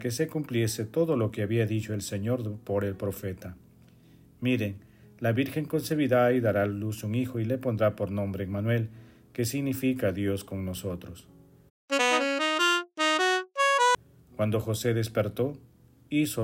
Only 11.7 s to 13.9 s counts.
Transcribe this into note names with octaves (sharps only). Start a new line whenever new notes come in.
C#4
B3
D#4
C#4
D#4
F4
D#4
F#4
C#5
B4